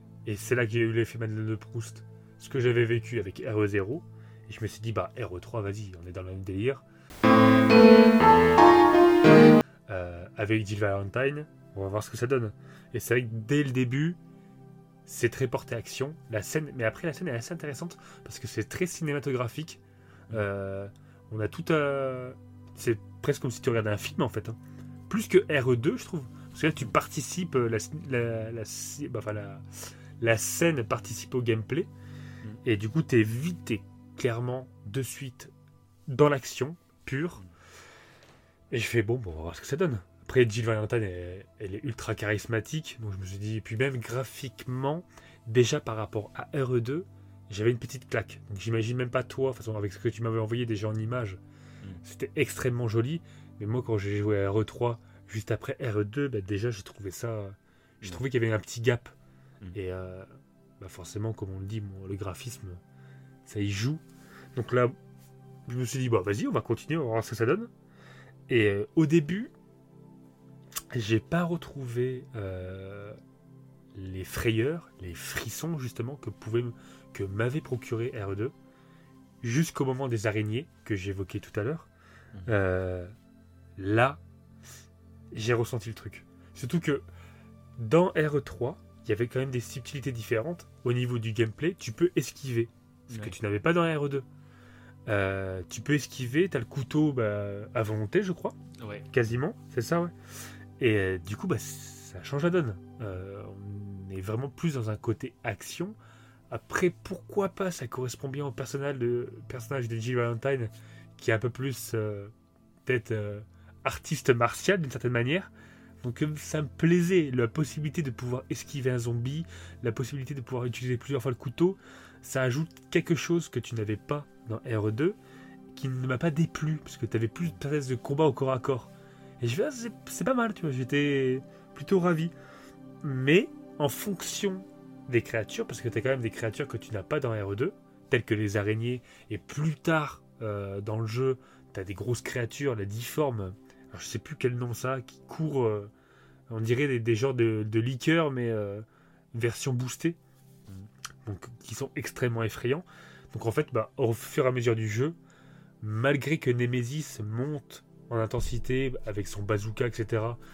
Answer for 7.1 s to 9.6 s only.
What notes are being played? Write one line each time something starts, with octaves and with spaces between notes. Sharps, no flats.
A2 C4
A3 A#3 B4 D#7
E2 A4 A5
D#4 F4 G#5 A#5 C#6
D#4 F4
D#3 G#3 A#3